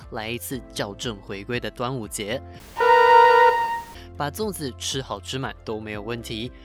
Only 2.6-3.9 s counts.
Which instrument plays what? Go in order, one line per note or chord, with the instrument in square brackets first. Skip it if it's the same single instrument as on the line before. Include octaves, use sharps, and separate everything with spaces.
[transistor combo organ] A#4 B4 [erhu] A#5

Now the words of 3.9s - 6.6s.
把粽子吃好吃满都没有问题。